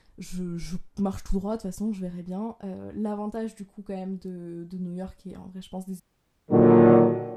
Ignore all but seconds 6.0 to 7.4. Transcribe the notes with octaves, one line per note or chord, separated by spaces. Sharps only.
A#2 D3 D#3 F#3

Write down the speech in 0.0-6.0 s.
je, marche tout droit, de toute façon, je verrai bien. Euh, l'avantage, du coup, quand même, de, New York et en vrai, je pense des